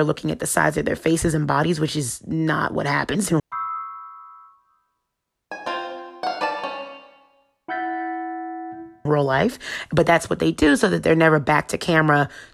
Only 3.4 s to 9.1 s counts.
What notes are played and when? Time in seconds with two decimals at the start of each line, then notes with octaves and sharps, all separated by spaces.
3.52 B5 C#6 D#6 E6 G6 C7
5.51 G#5
5.66 C4 F4 C5
6.23 F5 F#5
6.41 B4 D5 F5 A5
6.64 C#4
7.68 E4 F#5 E6 G6 A6 B6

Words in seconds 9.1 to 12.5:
real life. But that's what they do so that they're never back to camera